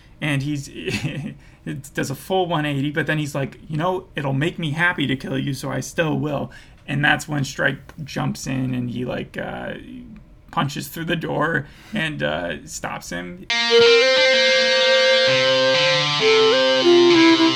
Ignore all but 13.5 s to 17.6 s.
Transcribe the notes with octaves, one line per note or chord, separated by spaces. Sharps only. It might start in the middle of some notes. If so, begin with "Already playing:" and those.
Already playing: A#3
A#4
A#3
C4
C5
D4
C4
A#3
C3
D3
C3 A4
C5
F4
D3
C3 E4
E4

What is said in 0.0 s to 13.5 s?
and he's it does a full 180, but then he's like, you know, it'll make me happy to kill you, so I still will. And that's when Strike jumps in and he like uh, punches through the door and uh, stops him.